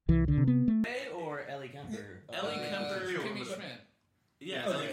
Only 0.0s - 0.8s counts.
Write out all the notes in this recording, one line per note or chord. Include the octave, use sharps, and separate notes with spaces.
C2 E3
D3
C3
B3
A3